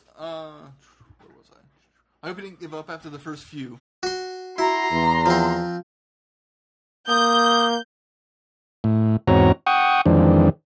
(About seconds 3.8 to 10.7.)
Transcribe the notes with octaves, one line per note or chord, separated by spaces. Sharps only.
F#4 C6
E4 F#4 A#5 C6
E2
F3 C4
A#3 D#6 G6
A2
E2 G#2 C4 F#4 C#5 A#5
F#5 G5 C#6 D#6
F2 D#3 E3 G#3 C4 D4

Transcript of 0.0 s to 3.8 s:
uh, where was I? I hope he didn't give up after the first few.